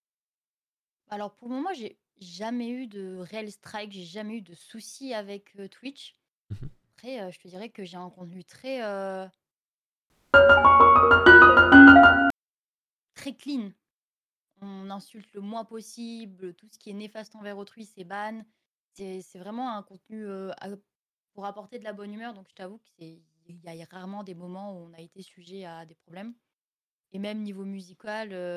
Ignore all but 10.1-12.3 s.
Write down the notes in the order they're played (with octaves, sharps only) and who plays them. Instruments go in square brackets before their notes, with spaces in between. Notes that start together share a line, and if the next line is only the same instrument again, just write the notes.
[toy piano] C#5 [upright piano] F6
[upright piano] F6
[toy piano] G#5
[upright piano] C#6
[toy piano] A#4 [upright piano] C#6
[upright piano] D#6
[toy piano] A#4
[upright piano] F6
[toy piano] F4 [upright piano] F#6
[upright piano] D#6
[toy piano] C5
[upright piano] F6
[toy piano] C#4 [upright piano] F#6
[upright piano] F6
[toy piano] F5
[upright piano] F6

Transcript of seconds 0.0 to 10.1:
Alors pour le moment, j'ai jamais eu de réel strike, j'ai jamais eu de soucis avec euh, Twitch. Mhm. Après, euh, je te dirais que j'ai un contenu très euh,